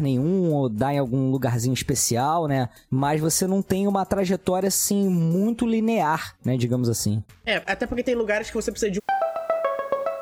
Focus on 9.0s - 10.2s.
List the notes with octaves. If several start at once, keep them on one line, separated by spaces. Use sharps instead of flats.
G5
E5
E5
E5
C#5
C#5
C#5
E5